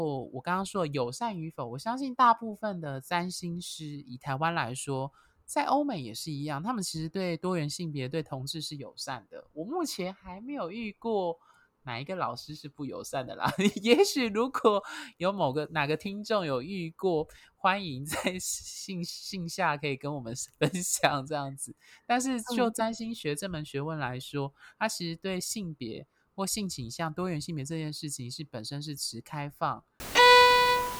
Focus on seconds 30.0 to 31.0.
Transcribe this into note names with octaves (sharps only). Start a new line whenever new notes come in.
B4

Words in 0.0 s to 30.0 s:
我刚刚说的友善与否，我相信大部分的占星师以台湾来说，在欧美也是一样，他们其实对多元性别、对同志是友善的。我目前还没有遇过。哪一个老师是不友善的啦？也许如果有某个哪个听众有遇过，欢迎在信信下可以跟我们分享这样子。但是就占星学这门学问来说，它其实对性别或性倾向、多元性别这件事情是本身是持开放，